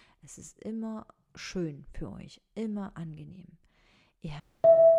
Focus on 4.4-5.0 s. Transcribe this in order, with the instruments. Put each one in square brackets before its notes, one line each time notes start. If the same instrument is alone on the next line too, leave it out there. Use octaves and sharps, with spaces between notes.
[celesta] E5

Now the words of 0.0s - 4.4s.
Es ist immer schön für euch, immer angenehm. Ihr